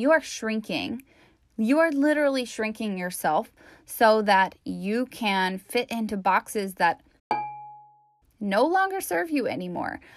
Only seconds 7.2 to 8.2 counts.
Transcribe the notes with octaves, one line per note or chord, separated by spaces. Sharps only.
G#5